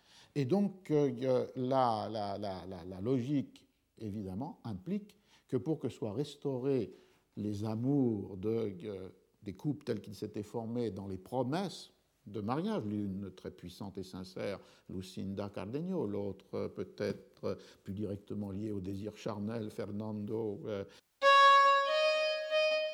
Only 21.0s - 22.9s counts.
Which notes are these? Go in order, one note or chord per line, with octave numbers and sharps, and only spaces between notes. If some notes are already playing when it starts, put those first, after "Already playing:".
C#5
D#5
D#5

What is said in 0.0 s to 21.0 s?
Et donc euh, la, la, logique, évidemment, implique que pour que soient restaurés les amours de, euh, des couples tels qu'ils s'étaient formés dans les promesses de mariage, l'une très puissante et sincère, Lucinda Cardenio, l'autre peut-être plus directement liée au désir charnel, Fernando euh,